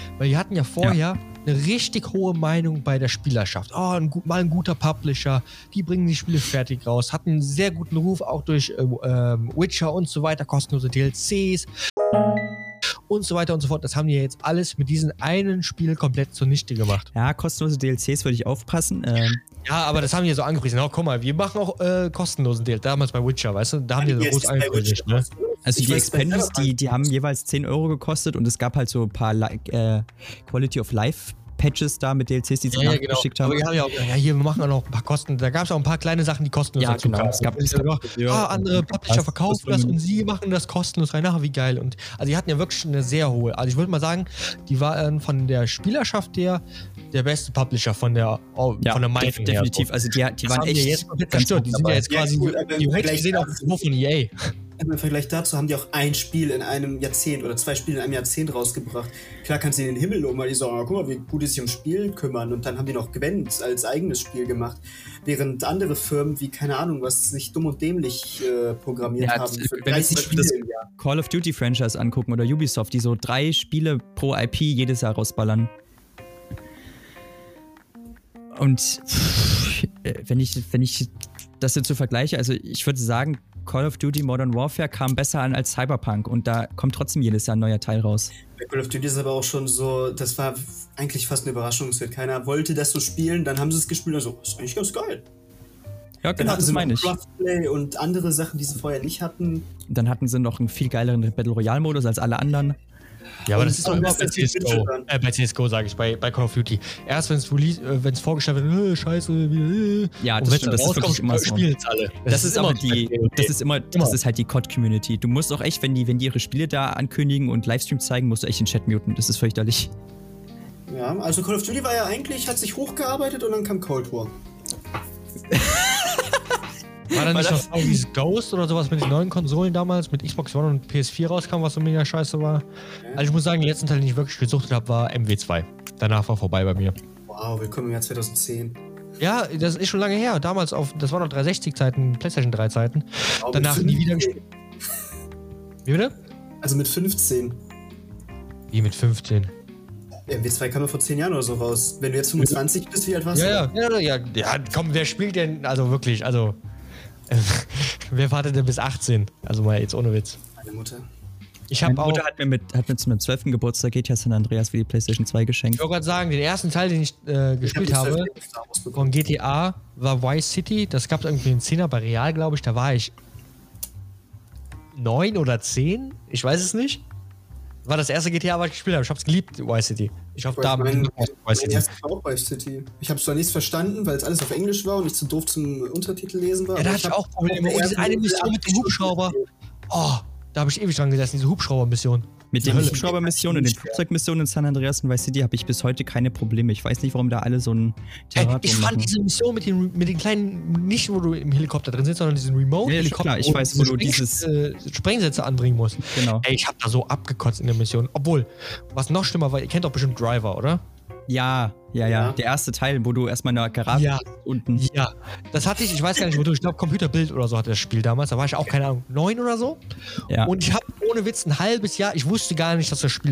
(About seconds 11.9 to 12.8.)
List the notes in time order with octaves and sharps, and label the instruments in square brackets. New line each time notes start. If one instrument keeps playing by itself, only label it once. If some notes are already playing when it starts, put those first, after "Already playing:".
[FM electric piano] G#4 B4 D#5 F5
A#2 G#3 A3 D#5 E5 G#5
B6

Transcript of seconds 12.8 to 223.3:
und so weiter und so fort. Das haben die jetzt alles mit diesem einen Spiel komplett zunichte gemacht. Ja, kostenlose DLCs würde ich aufpassen. Ähm, ja, aber das haben die so angepriesen. Oh, guck mal, wir machen auch äh, kostenlosen Deal. Damals bei Witcher, weißt du? Da haben die so groß angekündigt, ne? Also ich die Expendies, die, die haben jeweils 10 Euro gekostet und es gab halt so ein paar äh, Quality of Life Patches da mit DLCs, die sie ja, nachgeschickt genau. haben. Aber ja, auch, ja, hier, wir machen auch noch ein paar Kosten. Da gab es auch ein paar kleine Sachen, die kostenlos ja, genau. Es gab, es gab noch, ah, andere Publisher verkaufen das, das und sie machen das kostenlos rein. Ach, wie geil. Und also die hatten ja wirklich eine sehr hohe. Also ich würde mal sagen, die waren von der Spielerschaft her der beste Publisher von der oh, ja, von der Meinung def definitiv. Also die, die waren echt jetzt komplett zerstört. Die sind ja jetzt quasi ja, gut, die Rates sehen auf dem von EA. im Vergleich dazu haben die auch ein Spiel in einem Jahrzehnt oder zwei Spiele in einem Jahrzehnt rausgebracht. Klar kannst du in den Himmel loben, weil die sagen, oh, guck mal, wie gut die sich ums Spiel kümmern. Und dann haben die noch Gwent als eigenes Spiel gemacht. Während andere Firmen, wie, keine Ahnung, was sich dumm und dämlich äh, programmiert Ja, haben, für wenn 30 ich Spiele das-. Call of Duty Franchise angucken oder Ubisoft, die so drei Spiele pro IP jedes Jahr rausballern. Und äh, wenn ich, wenn ich das jetzt so vergleiche, also ich würde sagen, Call of Duty Modern Warfare kam besser an als Cyberpunk und da kommt trotzdem jedes Jahr ein neuer Teil raus. Bei Call of Duty ist aber auch schon so, das war eigentlich fast eine Überraschungshit. Keiner wollte das so spielen, dann haben sie es gespielt und so, das ist eigentlich ganz geil. Ja, Dann genau, hatten das meine ich. Und andere Sachen, die sie vorher nicht hatten. Dann hatten sie noch einen viel geileren Battle Royale Modus als alle anderen. Ja, aber das ist doch immer das bei ist die CSGO. Äh, bei CSGO sage ich, bei, bei Call of Duty. Erst wenn es release, äh, wenn es vorgestellt wird, äh, scheiße, wie, äh. Ja, Und das stimmt, das ist wirklich rauskommt, immer so. spielen es alle. Das, ist, aber die, okay. das ist immer, Immer. das ist halt die COD-Community. Du musst auch echt, wenn die, wenn die ihre Spiele da ankündigen und Livestream zeigen, musst du echt den Chat muten. Das ist fürchterlich. Ja, also Call of Duty war ja eigentlich, hat sich hochgearbeitet und dann kam Cold War. War da War nicht das- noch irgendwie Ghost oder sowas mit den neuen Konsolen damals, mit Xbox One und PS4 rauskam, was so mega scheiße war? Also ich muss sagen, den letzten Teil, den ich wirklich gesuchtet habe, war MW2. Danach war vorbei bei mir. Wow, willkommen im Jahr 2010. Ja, das ist schon lange her. Damals auf, das war noch 360-Zeiten, PlayStation 3-Zeiten. Wow, Danach mit nie wieder 15. gespielt. Wie bitte? Also mit 15. Wie mit 15. MW2 kam ja vor 10 Jahren oder so raus. Wenn du jetzt 25 bist, wie alt warst Ja, du? ja, ja, ja, ja, komm, wer spielt denn, also wirklich, also, wer wartet denn bis 18? Also mal jetzt ohne Witz. Meine Mutter. Ich habe Meine auch, Mutter hat mir, mit, hat mir zu meinem 12. Geburtstag GTA San Andreas für die PlayStation 2 geschenkt. ich wollte gerade sagen, den ersten Teil, den ich äh, gespielt Ich hab habe, die 12 Star Wars bekommen. von GTA war Vice City. Das gab es irgendwie in 10er bei Real, glaube ich. Da war ich neun oder zehn. Ich weiß es nicht. War das erste GTA, was ich gespielt habe. Ich habe es geliebt, Vice City. Ich hoffe, da mein, mein City. auch Vice City. Ich habe zwar nichts verstanden, weil es alles auf Englisch war und ich zu doof zum Untertitel lesen war. Ja, da hatte ich auch Probleme. Und diese eine Mission mit dem 80 Hubschrauber. Oh, da habe ich ewig dran gesessen, diese Hubschrauber-Mission. Mit den. Hubschrauber-Missionen und den Flugzeugmissionen in San Andreas und Vice City habe ich bis heute keine Probleme. Ich weiß nicht, warum da alle so ein Terrat ich fand machen. diese Mission mit den, mit den kleinen, nicht wo du im Helikopter drin sitzt, sondern diesen Ja, ja, Remote-Helikopter, klar, ich weiß, wo du dieses- äh, Sprengsätze anbringen musst. Genau. Ey, ich hab da so abgekotzt in der Mission. Obwohl, was noch schlimmer war, ihr kennt doch bestimmt Driver, oder? Ja, ja, ja, Ja. Der erste Teil, wo du erstmal in der Garage Ja. unten. Ja, das hatte ich, ich weiß gar nicht, wo du, ich glaube Computerbild oder so hatte das Spiel damals, da war ich auch, keine Ahnung, neun oder so. Ja. Und ich habe ohne Witz ein halbes Jahr, ich wusste gar nicht, dass das Spiel